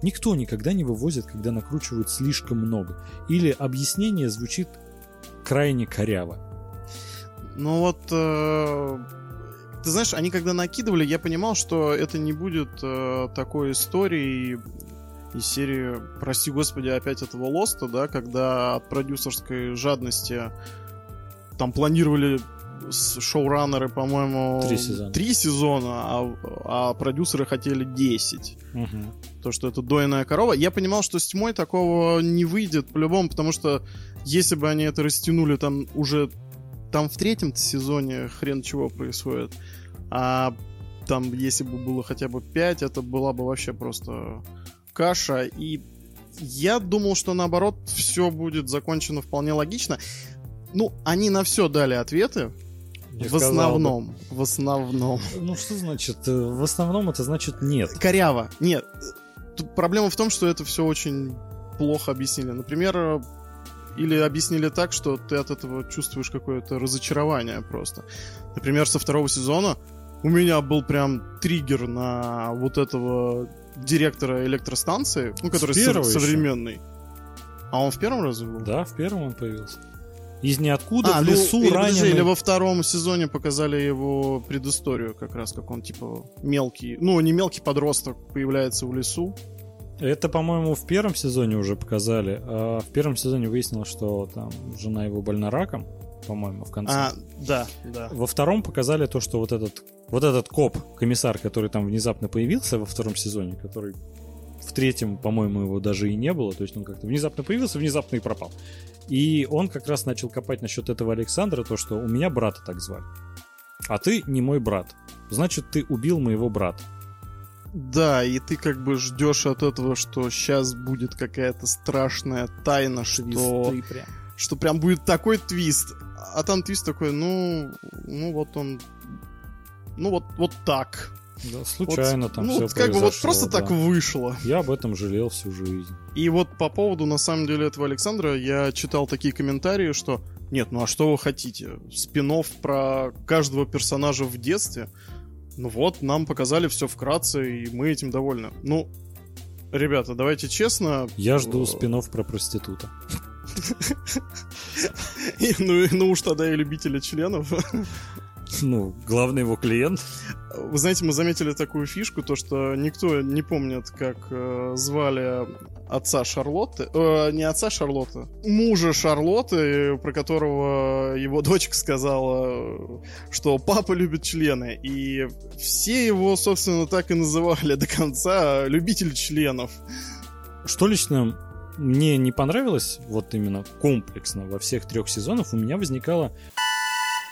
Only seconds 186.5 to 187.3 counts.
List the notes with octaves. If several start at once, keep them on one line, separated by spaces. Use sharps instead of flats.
A5 B5 F#6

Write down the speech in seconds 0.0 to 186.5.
Никто никогда не вывозит, когда накручивают слишком много. Или объяснение звучит крайне коряво. Ну вот, э, ты знаешь, они когда накидывали, я понимал, что это не будет э, такой истории из серии, прости господи, опять этого Лоста, да, когда от продюсерской жадности там планировали шоураннеры, по-моему, Три сезона. три сезона, а, а продюсеры хотели 10. То, что это дойная корова. Я понимал, что с тьмой такого не выйдет по-любому, потому что если бы они это растянули там уже там в третьем сезоне хрен чего происходит. А там, если бы было хотя бы 5, это была бы вообще просто каша. И я думал, что наоборот, все будет закончено вполне логично. Ну, они на все дали ответы. Я в сказал бы. основном. В основном. Ну что значит? э, В основном это значит нет. Коряво. Нет. Тут проблема в том, что это все очень плохо объяснили. Например, или объяснили так, что ты от этого чувствуешь какое-то разочарование просто. Например, со второго сезона у меня был прям триггер на вот этого директора электростанции, ну, который со- современный. А он в первом разве был? Да, в первом он появился. Из ниоткуда а, в ну, лесу или, раненый. подожди, или во втором сезоне показали его предысторию, как раз как он типа мелкий, ну не мелкий подросток появляется в лесу. Это, по-моему, в первом сезоне уже показали. А в первом сезоне выяснилось, что там жена его больна раком, по-моему, в конце. А, да, да. Во втором показали то, что вот этот, вот этот коп, комиссар, который там внезапно появился во втором сезоне, который в третьем, по-моему, его даже и не было, то есть он как-то внезапно появился, внезапно и пропал. И он как раз начал копать насчет этого Александра, то, что у меня брата так звали. А ты не мой брат. Значит, ты убил моего брата. Да, и ты как бы ждешь от этого, что сейчас будет какая-то страшная тайна, что, прям. что прям будет такой твист. А там твист такой, ну, ну вот он, ну вот, вот так. Да, случайно вот, там ну, все вот как бы вот просто да. так вышло. Я об этом жалел всю жизнь. И вот по поводу, на самом деле, этого Александра, я читал такие комментарии, что нет, ну а что вы хотите? Спинов про каждого персонажа в детстве? Ну вот, нам показали все вкратце, и мы этим довольны. Ну, ребята, давайте честно. Я жду спинов про проститута. Ну, ну уж тогда и любителя членов. Ну, главный его клиент. Вы знаете, мы заметили такую фишку, то что никто не помнит, как э, звали отца Шарлотты. Э, не отца Шарлотты, мужа Шарлотты, про которого его дочка сказала, что папа любит члены. И все его, собственно, так и называли до конца любитель членов. Что лично мне не понравилось, вот именно комплексно во всех трех сезонах, у меня возникало